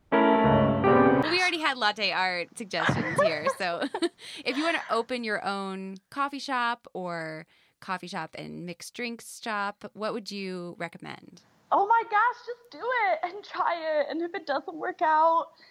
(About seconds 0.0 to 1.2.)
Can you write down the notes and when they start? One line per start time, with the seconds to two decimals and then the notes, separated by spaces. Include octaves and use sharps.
0.12 A3 C#4 E4 A#4
0.44 C#2 G2
0.84 C#3 B3 C4 G4 D5 G5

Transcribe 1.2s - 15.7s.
Well, we already had latte art suggestions here. So if you want to open your own coffee shop or coffee shop and mixed drinks shop, what would you recommend? oh my gosh, just do it and try it. And if it doesn't work out,